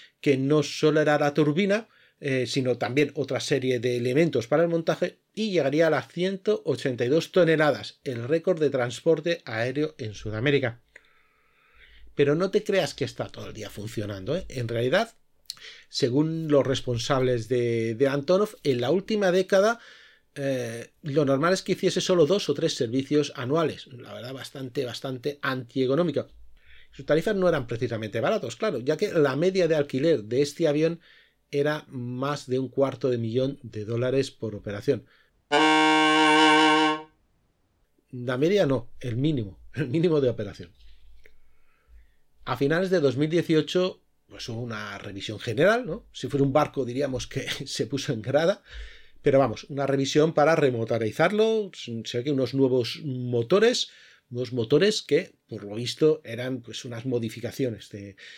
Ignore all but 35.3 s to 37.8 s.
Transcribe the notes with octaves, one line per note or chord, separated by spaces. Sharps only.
D3
D#3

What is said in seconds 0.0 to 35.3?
que no solo era la turbina, eh, sino también otra serie de elementos para el montaje y llegaría a las 182 toneladas, el récord de transporte aéreo en Sudamérica. Pero no te creas que está todo el día funcionando. ¿eh? En realidad, según los responsables de, Antonov, en la última década eh, lo normal es que hiciese solo dos o tres servicios anuales. La verdad, bastante, bastante antieconómico. Sus tarifas no eran precisamente baratos, claro, ya que la media de alquiler de este avión era más de un cuarto de millón de dólares por operación.